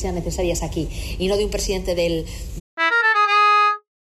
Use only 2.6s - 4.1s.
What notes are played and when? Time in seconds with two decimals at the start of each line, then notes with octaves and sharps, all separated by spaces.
2.79 E4
2.91 A#4
3.03 A4
3.14 G#4
3.26 G#4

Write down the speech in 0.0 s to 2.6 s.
sean necesarias aquí, y no de un presidente del,